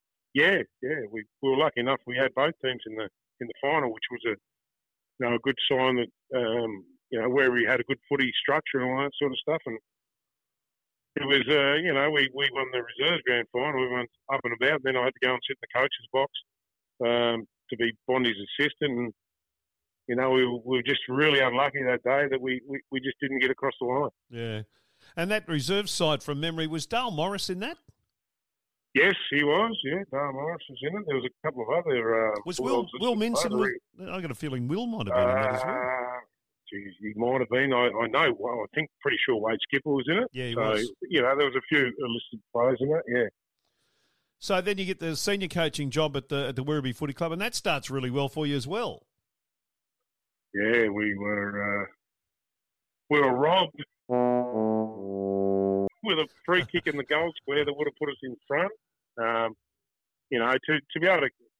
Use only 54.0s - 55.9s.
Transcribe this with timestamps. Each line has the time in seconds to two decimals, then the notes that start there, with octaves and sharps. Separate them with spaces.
54.11 B2
54.53 A2
54.95 G2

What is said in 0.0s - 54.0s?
yeah, yeah, we, we were lucky enough. We had both teams in the in the final, which was a you know a good sign that um, you know where we had a good footy structure and all that sort of stuff. And it was uh, you know we, we won the reserves grand final. We went up and about. Then I had to go and sit in the coach's box um, to be Bondi's assistant. And you know we, we were just really unlucky that day that we, we, we just didn't get across the line. Yeah, and that reserve side from memory was Dale Morris in that. Yes, he was. Yeah, Dale Morris was in it. There was a couple of other. Uh, was Will Will Minson? Was, I got a feeling Will might have been uh, in that as well. Uh, geez, he might have been. I, I know. Well, I think pretty sure Wade Skipper was in it. Yeah, he so, was. You know, there was a few listed players in it. Yeah. So then you get the senior coaching job at the at the Werribee Footy Club, and that starts really well for you as well. Yeah, we were uh, we were robbed